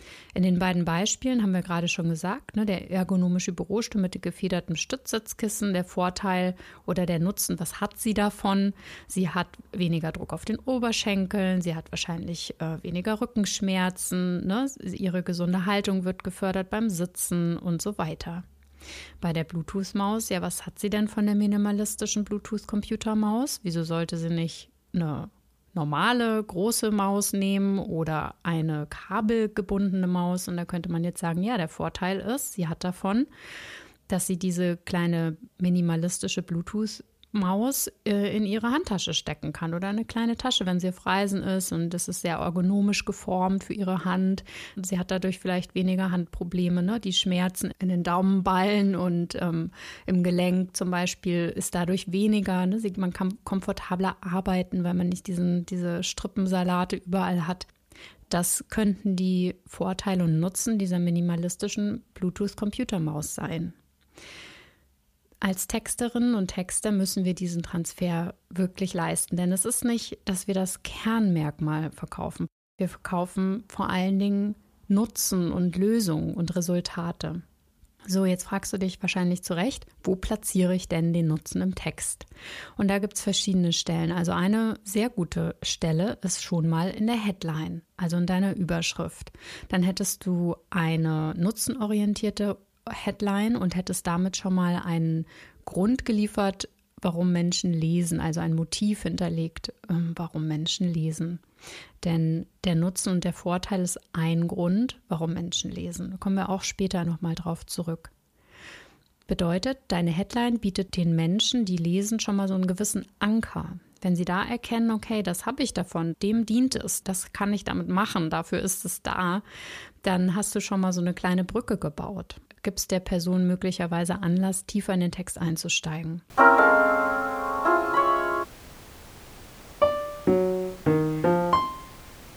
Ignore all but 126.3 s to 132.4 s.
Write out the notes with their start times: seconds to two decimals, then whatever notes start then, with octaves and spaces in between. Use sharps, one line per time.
126.37 C4 C#4 E4 A#4
126.58 G#3 A4 F5
127.65 E4 F4 G#4
127.94 C#5 B5
129.82 D5
130.27 F#3
130.86 D#3
131.24 F3
131.53 C6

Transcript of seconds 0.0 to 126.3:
In den beiden Beispielen haben wir gerade schon gesagt, ne, der ergonomische Bürostuhl mit gefedertem Stützsitzkissen, der Vorteil oder der Nutzen, was hat sie davon? Sie hat weniger Druck auf den Oberschenkeln, sie hat wahrscheinlich äh, weniger Rückenschmerzen, ne? ihre gesunde Haltung wird gefördert beim Sitzen und so weiter. Bei der Bluetooth-Maus, ja, was hat sie denn von der minimalistischen Bluetooth-Computermaus? Wieso sollte sie nicht eine normale große Maus nehmen oder eine kabelgebundene Maus. Und da könnte man jetzt sagen, ja, der Vorteil ist, sie hat davon, dass sie diese kleine minimalistische Bluetooth Maus äh, in ihre Handtasche stecken kann oder eine kleine Tasche, wenn sie auf Reisen ist und das ist sehr ergonomisch geformt für ihre Hand. Sie hat dadurch vielleicht weniger Handprobleme, ne? Die Schmerzen in den Daumenballen und ähm, im Gelenk zum Beispiel ist dadurch weniger. Ne? Man kann komfortabler arbeiten, weil man nicht diesen, diese Strippensalate überall hat. Das könnten die Vorteile und Nutzen dieser minimalistischen Bluetooth-Computermaus sein. Als Texterinnen und Texter müssen wir diesen Transfer wirklich leisten, denn es ist nicht, dass wir das Kernmerkmal verkaufen. Wir verkaufen vor allen Dingen Nutzen und Lösungen und Resultate. So, jetzt fragst du dich wahrscheinlich zu Recht, wo platziere ich denn den Nutzen im Text? Und da gibt es verschiedene Stellen. Also eine sehr gute Stelle ist schon mal in der Headline, also in deiner Überschrift. Dann hättest du eine nutzenorientierte Headline und hättest damit schon mal einen Grund geliefert, warum Menschen lesen, also ein Motiv hinterlegt, ähm, warum Menschen lesen. Denn der Nutzen und der Vorteil ist ein Grund, warum Menschen lesen. Da kommen wir auch später nochmal drauf zurück. Bedeutet, deine Headline bietet den Menschen, die lesen, schon mal so einen gewissen Anker. Wenn sie da erkennen, okay, das habe ich davon, dem dient es, das kann ich damit machen, dafür ist es da, dann hast du schon mal so eine kleine Brücke gebaut gibst der Person möglicherweise Anlass, tiefer in den Text einzusteigen.